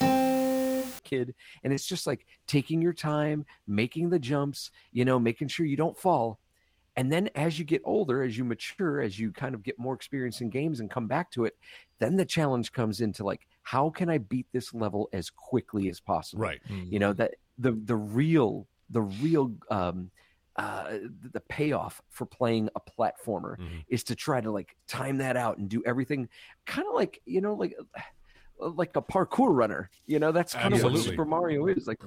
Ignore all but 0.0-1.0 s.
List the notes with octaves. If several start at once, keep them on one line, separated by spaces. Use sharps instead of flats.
C4